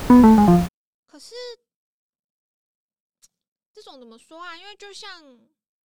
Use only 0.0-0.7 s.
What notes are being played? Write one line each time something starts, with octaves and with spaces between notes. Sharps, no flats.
B3
A3
G#3
F3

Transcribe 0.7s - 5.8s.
可是这种怎么说啊？因为就像